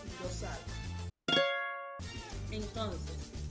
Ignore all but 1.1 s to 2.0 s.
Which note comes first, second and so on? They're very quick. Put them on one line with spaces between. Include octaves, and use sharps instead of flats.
F5 C#6 C#5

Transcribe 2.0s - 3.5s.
Entonces,